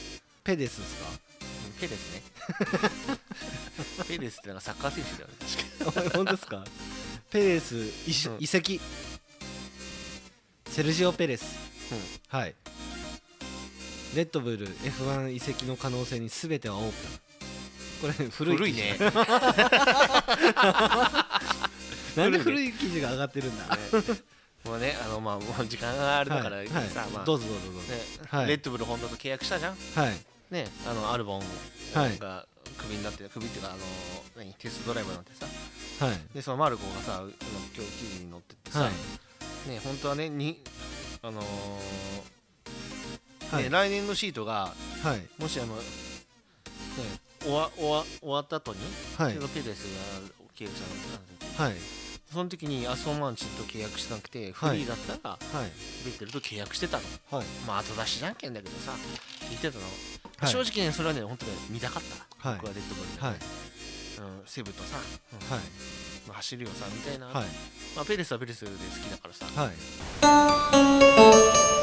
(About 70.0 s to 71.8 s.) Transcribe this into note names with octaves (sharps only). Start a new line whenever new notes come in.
D4
D6
C#4
C#5
A3
D5
D5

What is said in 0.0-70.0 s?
ペデスですか？ペレスね。ペレスってなんかサッカー選手だよね。確か本当ですか？ペレス移しうん。移籍セルジオ・ペレス、はい。レッドブル F1 移籍の可能性に全てはオープン これ 古い古いね。なんで古い記事が上がってるんだね。もうねあのまあもう時間があるからはいはいさまあどうぞどうぞどうぞ。ねはい。レッドブルホンダと契約したじゃん？はい。ねあのアルボンはい。がクビになってクビっていうかあの何？テストドライバーになってさ。はい。でそのマルコがさ今今日記事に載ってってさ、はい。ね本当はねにあのーはい。ね、来年のシートがはい。もしあの、ね、終わ終わ終わった後に、はい。そのペレスが契約したのはい。その時にアストンマーチンと契約してなくてフはい。リーだったら、はい。ベッテルと契約してたの。はい。まあ後出しじゃんけんだけどさ言ってたの、はい。正直ねそれはね本当ね見たかった、はい。僕はレッドブルで、はい。うん、セブとさ、うん。はい。まあ走るよさみたいな、はい。まあ、ペレスはペレスで好きだからさ、はい。